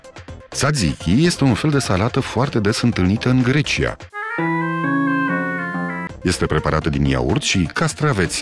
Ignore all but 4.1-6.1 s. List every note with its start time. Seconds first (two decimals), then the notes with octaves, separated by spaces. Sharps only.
4.14 G#4
4.22 A4
4.31 A#4
4.38 E3 B4
4.61 C5
4.84 C#3 C#5
5.07 C5
5.29 F2 F#4
5.59 F4
5.74 F2
5.89 E4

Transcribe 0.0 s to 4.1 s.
Tzatziki este un fel de salată foarte des întâlnită în Grecia.